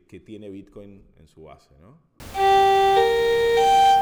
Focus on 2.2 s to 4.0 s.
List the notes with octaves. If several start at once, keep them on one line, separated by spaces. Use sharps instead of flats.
G4
A#4
G5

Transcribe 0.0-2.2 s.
tiene Bitcoin en su base.